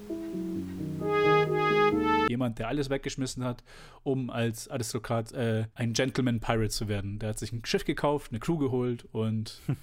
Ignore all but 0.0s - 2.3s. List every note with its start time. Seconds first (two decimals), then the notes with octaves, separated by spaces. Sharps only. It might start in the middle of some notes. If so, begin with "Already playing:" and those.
Already playing: G#3
0.10 E4
0.33 F#3
0.55 F#2
0.78 D#3
1.01 D#4 G#4
1.24 D#3
1.46 F#4 G#4
1.70 G#3
1.92 D#2 A4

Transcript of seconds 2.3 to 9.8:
Jemand, der alles weggeschmissen hat, um als Aristokrat äh, ein Gentleman-Pirate zu werden. Der hat sich ein Schiff gekauft, eine Crew geholt und